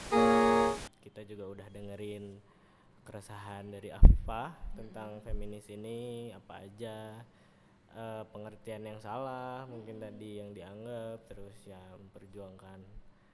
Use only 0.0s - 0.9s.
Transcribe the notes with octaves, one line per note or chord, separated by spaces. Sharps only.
A#2 A#3 G#4 A#4 C#5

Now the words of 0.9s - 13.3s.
kita juga udah dengerin keresahan dari Afifah tentang feminis ini apa aja eh, pengertian yang salah mungkin tadi yang dianggap terus ya memperjuangkan